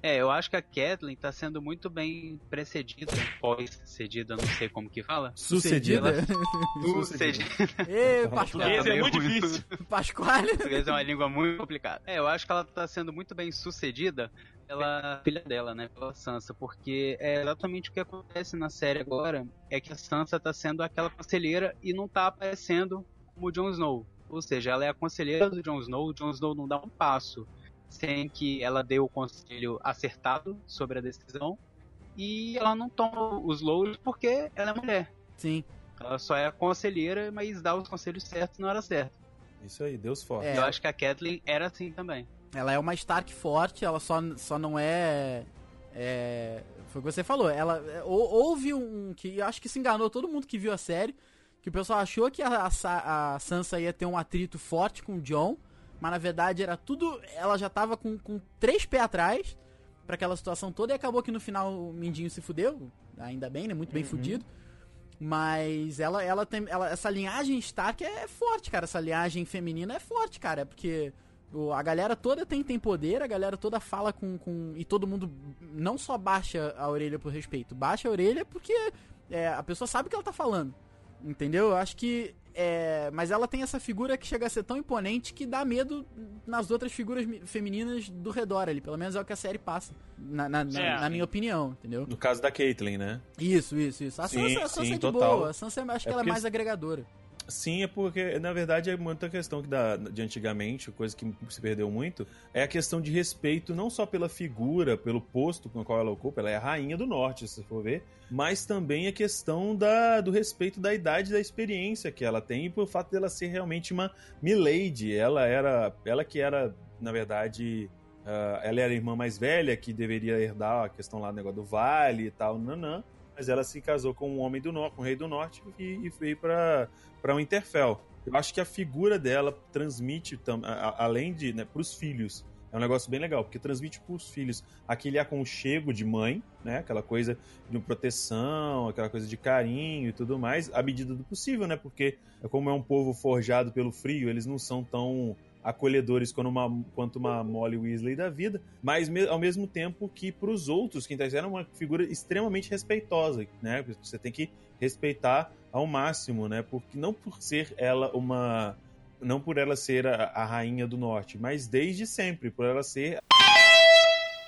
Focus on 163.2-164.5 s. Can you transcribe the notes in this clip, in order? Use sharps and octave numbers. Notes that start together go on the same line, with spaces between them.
C6
G4
G#5
E5